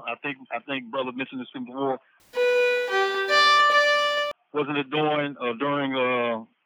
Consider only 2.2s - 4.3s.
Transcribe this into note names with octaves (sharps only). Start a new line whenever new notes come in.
B4
G4
D5
D5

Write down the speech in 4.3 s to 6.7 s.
Wasn't it during uh, during uh,